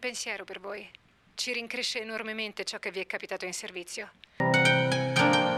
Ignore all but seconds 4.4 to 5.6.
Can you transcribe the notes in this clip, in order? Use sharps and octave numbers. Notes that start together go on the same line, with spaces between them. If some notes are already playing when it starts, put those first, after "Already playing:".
Already playing: C3 E3 G3 A#5
F#5
G5
G#5
F3 A#3 D4 G5
G5